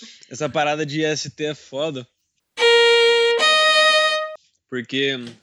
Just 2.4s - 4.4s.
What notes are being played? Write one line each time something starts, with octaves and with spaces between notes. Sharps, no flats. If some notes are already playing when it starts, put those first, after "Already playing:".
A#4
D#5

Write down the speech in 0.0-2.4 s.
essa parada de IST é foda,